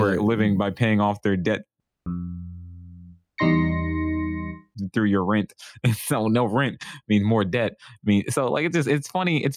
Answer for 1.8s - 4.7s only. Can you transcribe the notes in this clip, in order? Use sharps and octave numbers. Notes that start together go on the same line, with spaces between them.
F2
E2 G3 D#4 C6 A#6 C#7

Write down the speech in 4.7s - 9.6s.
through your rent so no rent means more debt i mean so like it's just it's funny it's